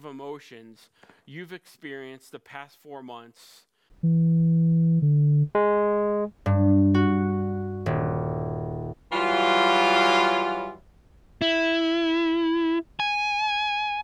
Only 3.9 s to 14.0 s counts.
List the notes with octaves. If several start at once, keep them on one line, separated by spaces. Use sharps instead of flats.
E3
D3
G#3
G2
F#4
D#1
E3 F#3 G3 F4
E4
G#5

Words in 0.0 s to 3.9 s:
emotions you've experienced the past four months